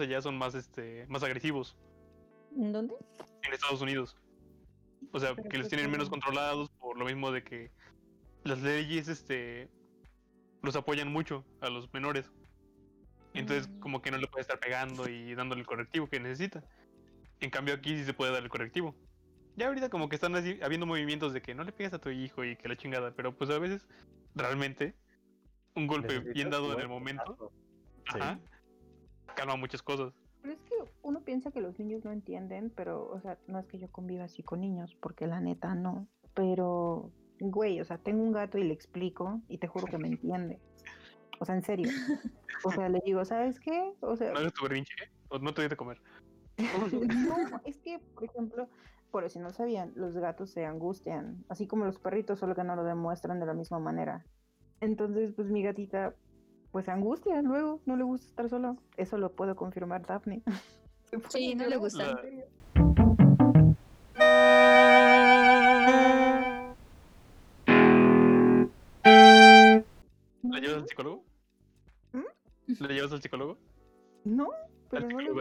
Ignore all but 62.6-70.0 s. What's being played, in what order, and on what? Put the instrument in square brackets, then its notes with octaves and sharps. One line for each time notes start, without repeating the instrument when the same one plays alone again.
[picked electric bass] D1 C2 E3 D4
B1 F2 A3 A#3
A#2 C#3 F#3 G#3
A#2 B3 C4 D4
D1 A1 D#3
[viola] B3 G5 [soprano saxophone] D#5
[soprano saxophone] C4
[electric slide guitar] B2 E3 G#3
[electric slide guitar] A3 [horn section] G5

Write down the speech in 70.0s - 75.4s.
¿La llevas al psicólogo? ¿Mm? ¿La llevas al psicólogo? No, ¿Al pero no le psicólogo